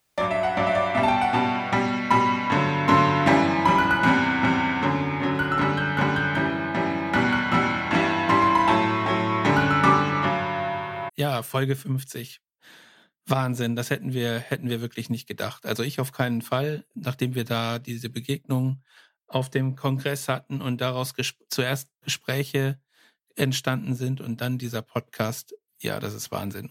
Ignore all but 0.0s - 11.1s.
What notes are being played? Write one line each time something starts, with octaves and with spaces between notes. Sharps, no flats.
G2 F#3 D5
E5
F#5
G2 F#3 D5
E5
D5
B2 G3 E5
A5
G5
F#5
B2 G3 A5
B2 G3
B2 G3 B5
G2 D3 F#3
G2 D3 F#3 C6
F#2 E3 G3
F#2 E3 G3 B5
F#6
F#6
E2 C3 G3 F#6
E2 C3 G3
F#2 D3 F#3
F#2 D3 F#3
F#6
E6
F#2 D3 G3 F#6
G6
F#2 D3 G3 F#6
G6
F#2 E3 G3 G6
F#2 E3 G3
E2 B2 G3 F#6
F#6
E2 B2 G3 E6
G2 E3 G3
G2 E3 G3 C6
C6
B5
A2 F#3 A5
A2 F#3
F#2 D3 G3
F#6
E6
F#2 D3 G3 D6
G2 F#3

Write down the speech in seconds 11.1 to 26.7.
Ja, Folge 50. Wahnsinn, das hätten wir, hätten wir wirklich nicht gedacht. Also ich auf keinen Fall, nachdem wir da diese Begegnung auf dem Kongress hatten und daraus ges zuerst Gespräche entstanden sind und dann dieser Podcast. Ja, das ist Wahnsinn.